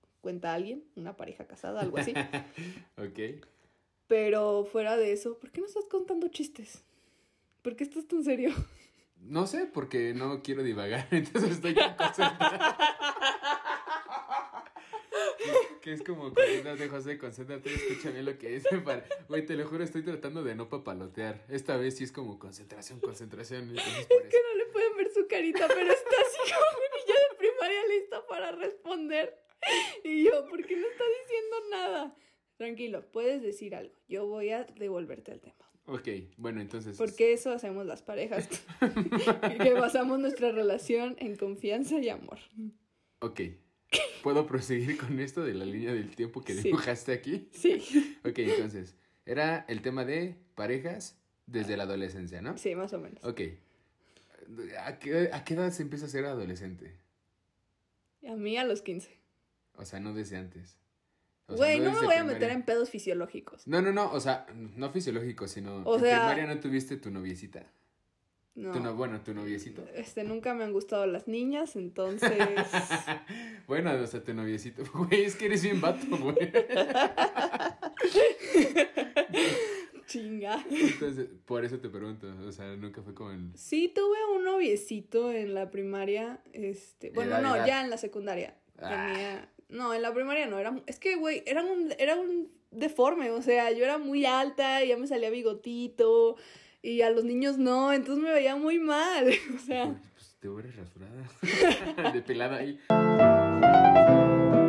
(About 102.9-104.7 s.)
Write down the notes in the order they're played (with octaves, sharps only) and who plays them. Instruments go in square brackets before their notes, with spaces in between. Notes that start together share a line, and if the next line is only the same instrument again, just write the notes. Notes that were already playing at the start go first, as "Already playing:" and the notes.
Already playing: [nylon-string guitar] D3 F3 A3 [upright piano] E5
[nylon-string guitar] G2 E3 G3 A#3 [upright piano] E5
[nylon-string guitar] E2 C#3 F#3 [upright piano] F5
[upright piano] F#5
G5
E5
[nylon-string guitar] D2 C3 E3 G3 C4
D#3 G3 B3 E4